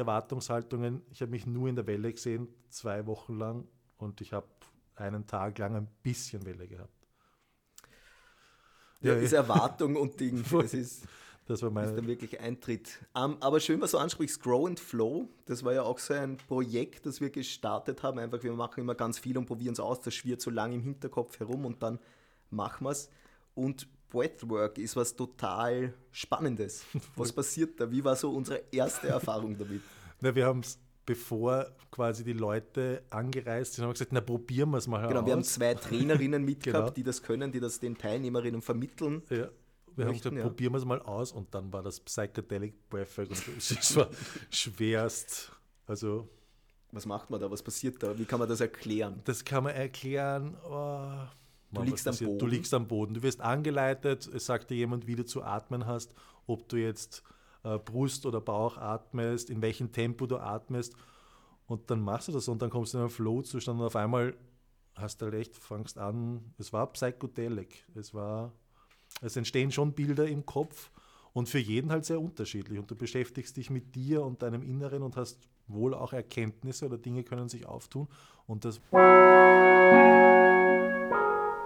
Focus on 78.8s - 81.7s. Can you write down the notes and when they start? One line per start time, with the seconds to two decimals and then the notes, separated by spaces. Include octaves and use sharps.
78.94 F#3 B3 E4 C#5
79.92 A#3 C#4 G#5
81.11 G#4 A#4